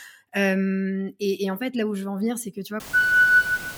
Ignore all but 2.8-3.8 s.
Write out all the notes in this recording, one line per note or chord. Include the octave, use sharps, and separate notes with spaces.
F#6